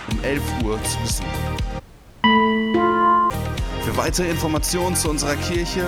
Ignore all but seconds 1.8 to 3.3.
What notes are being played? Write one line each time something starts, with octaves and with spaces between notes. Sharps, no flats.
A3 B5
F4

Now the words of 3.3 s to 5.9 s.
Für weitere Informationen zu unserer Kirche